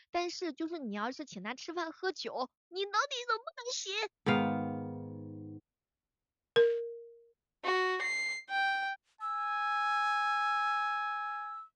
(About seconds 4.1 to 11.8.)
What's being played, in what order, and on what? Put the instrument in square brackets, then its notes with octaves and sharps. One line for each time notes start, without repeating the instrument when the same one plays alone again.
[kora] G#2 D#3 B3 F5
[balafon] A#4
[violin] F#4
C7
G5
[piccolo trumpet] G#5 [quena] E6